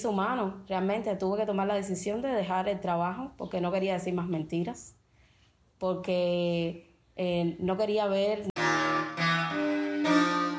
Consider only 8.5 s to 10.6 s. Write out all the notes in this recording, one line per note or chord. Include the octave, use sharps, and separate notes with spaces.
D#2 A#2 F4
E3 B3
G2
F3 D4 D#4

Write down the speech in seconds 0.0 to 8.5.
su. Realmente tuve que tomar la decisión de dejar el trabajo porque no quería decir más mentiras, porque eh, no quería ver